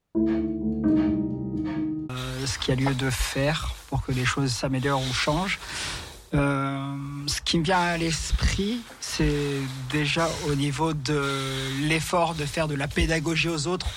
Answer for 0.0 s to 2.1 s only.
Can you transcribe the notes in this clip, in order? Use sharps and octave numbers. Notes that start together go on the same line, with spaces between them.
D2 E4
D#3
D2
C2 D#4
C2
C2
D#3
D#3